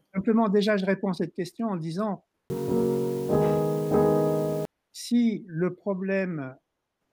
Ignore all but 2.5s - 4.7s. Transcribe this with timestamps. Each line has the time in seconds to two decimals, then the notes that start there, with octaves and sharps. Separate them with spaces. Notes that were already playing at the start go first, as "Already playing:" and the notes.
Already playing: C#3 F#3 A#3
2.68 C#3 F#3 A#3
3.29 D#3 G#3 B3 D#4 G#4
3.91 D#3 G#3 B3 D#4 G#4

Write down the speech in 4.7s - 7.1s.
si le problème